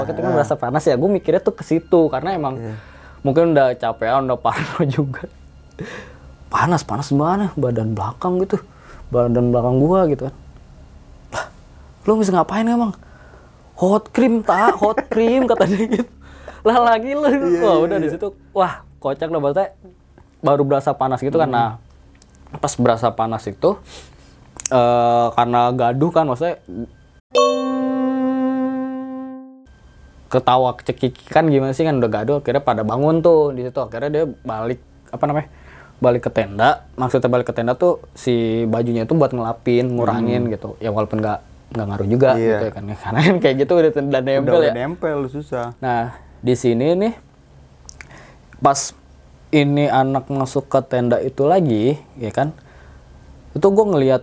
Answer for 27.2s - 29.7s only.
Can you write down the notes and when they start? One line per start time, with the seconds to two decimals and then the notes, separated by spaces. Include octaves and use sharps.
27.35 C4 B4 D5 C#6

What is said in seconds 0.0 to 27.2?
apa kita kan merasa panas ya. Gue mikirnya tuh ke situ karena emang mungkin udah capean udah parno juga. Panas panas mana badan belakang gitu. Badan belakang gua gitu kan lu bisa ngapain emang hot cream tak hot cream kata dia gitu. Lah lagi lu. Wah udah di situ wah kocak lah maksudnya baru berasa panas gitu kan. Nah pas berasa panas itu eh karena gaduh kan maksudnya